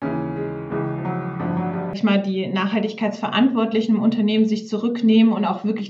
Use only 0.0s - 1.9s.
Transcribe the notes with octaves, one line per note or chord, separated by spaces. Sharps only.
D#2 C#3 E3 C#4
G#3
C#2 C#3 E3
F3
F#3
A1 G2 D3 F3
F#3
G3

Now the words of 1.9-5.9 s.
ich mal, die Nachhaltigkeitsverantwortlichen im Unternehmen sich zurücknehmen und auch wirklich